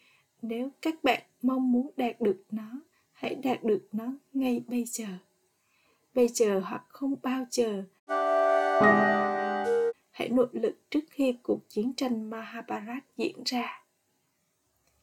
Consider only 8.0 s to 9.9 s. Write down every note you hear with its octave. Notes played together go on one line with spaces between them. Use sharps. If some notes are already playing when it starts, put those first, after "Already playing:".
D4 G4 E5 F#5
G#3 D#6 A#6
A#4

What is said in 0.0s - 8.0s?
Nếu các bạn mong muốn đạt được nó, hãy đạt được nó ngay bây giờ. Bây giờ hoặc không bao giờ,